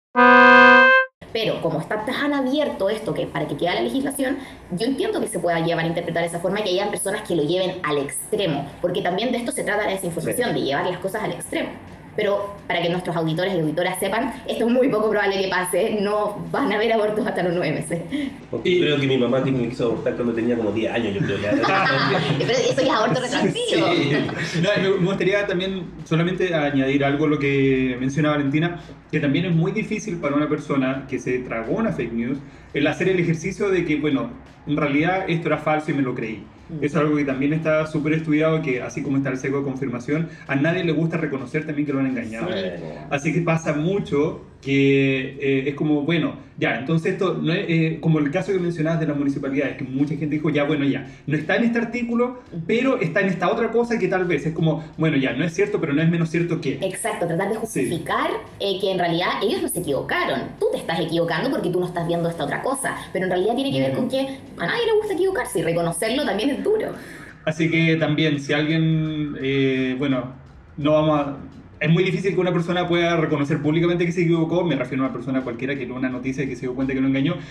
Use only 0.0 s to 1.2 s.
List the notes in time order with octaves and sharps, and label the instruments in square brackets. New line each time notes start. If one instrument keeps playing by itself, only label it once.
[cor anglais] B3 [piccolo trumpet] C5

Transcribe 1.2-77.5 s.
Pero como está tan abierto esto que para que quede la legislación, yo entiendo que se pueda llevar a interpretar de esa forma y que haya personas que lo lleven al extremo, porque también de esto se trata la desinformación, de llevar las cosas al extremo pero para que nuestros auditores y auditoras sepan, esto es muy poco probable que pase, no van a haber abortos hasta los nueve meses. Y creo que mi mamá me quiso abortar cuando tenía como 10 años, yo creo que Pero eso es aborto retroactivo. Sí. me gustaría también solamente añadir algo a lo que menciona Valentina, que también es muy difícil para una persona que se tragó una fake news el hacer el ejercicio de que, bueno, en realidad esto era falso y me lo creí. Es algo que también está súper estudiado, que así como está el seco de confirmación, a nadie le gusta reconocer también que lo han engañado. Así que pasa mucho que eh, es como, bueno, ya, entonces esto, no es, eh, como el caso que mencionabas de las municipalidades, que mucha gente dijo, ya, bueno, ya, no está en este artículo, pero está en esta otra cosa que tal vez es como, bueno, ya, no es cierto, pero no es menos cierto que... Exacto, tratar de justificar eh, que en realidad ellos no se equivocaron, tú te estás equivocando porque tú no estás viendo esta otra cosa, pero en realidad tiene que ver con que a nadie le gusta equivocarse y reconocerlo también es duro. Así que también, si alguien, bueno, no vamos a es muy difícil que una persona pueda reconocer públicamente que se equivocó, me refiero a una persona cualquiera que dio una noticia y que se dio cuenta que lo engañó.